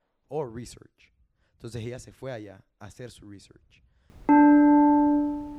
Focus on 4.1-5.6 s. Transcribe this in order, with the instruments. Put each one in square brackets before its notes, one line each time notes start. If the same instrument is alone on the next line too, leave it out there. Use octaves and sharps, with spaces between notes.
[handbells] D4